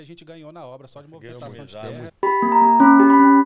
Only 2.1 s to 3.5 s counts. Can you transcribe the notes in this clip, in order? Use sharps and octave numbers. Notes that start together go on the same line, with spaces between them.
G4 B5
A#3
A#5
A#3
C#4 B5
G4
B5
C#4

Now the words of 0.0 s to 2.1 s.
a gente ganhou na obra só de movimentação de terra.